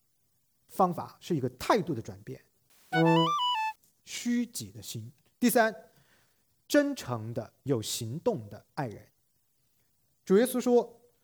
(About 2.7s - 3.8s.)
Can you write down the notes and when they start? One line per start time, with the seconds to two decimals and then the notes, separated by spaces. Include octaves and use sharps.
2.93 E3 F#5
3.05 A5
3.16 B5
3.27 D6
3.39 B5
3.55 A5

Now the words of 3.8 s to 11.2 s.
虚己的心。第三，真诚的、有行动的爱人。主耶稣说，